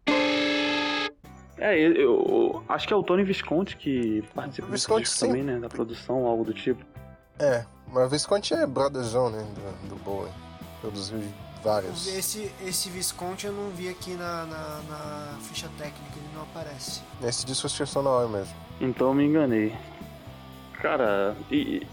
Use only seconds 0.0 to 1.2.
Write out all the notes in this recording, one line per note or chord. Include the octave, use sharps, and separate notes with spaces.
D4 G#4 A4 C5